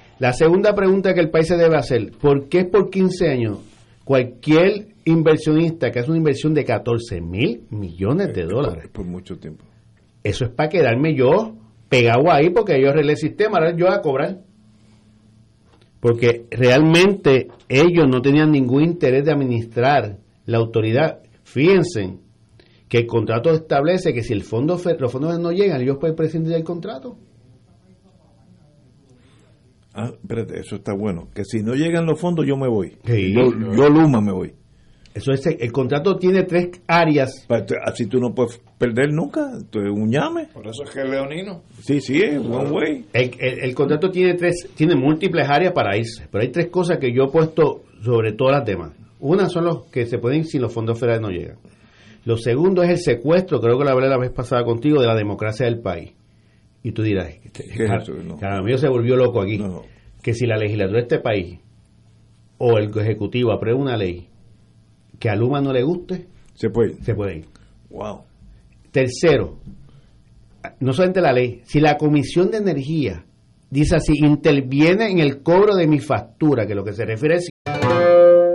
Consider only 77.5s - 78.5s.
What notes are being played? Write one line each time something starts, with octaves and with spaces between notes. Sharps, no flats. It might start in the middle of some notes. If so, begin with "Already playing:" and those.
D3
D4
B2
F3